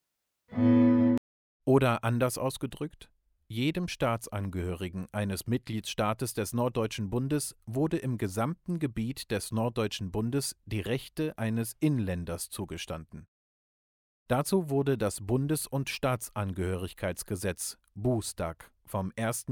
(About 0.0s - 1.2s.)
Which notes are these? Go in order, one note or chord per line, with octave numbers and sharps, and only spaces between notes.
A2 B3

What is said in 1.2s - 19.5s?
Oder anders ausgedrückt, jedem Staatsangehörigen eines Mitgliedstaates des Norddeutschen Bundes wurde im gesamten Gebiet des Norddeutschen Bundes die Rechte eines Inländers zugestanden. Dazu wurde das Bundes- und Staatsangehörigkeitsgesetz (BUSTAG) vom 1.